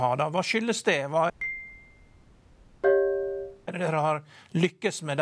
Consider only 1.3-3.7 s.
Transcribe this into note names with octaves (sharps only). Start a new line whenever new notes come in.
C7
G4 C#5 D#5 F5 G6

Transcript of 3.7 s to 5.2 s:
er det dere har lykkes med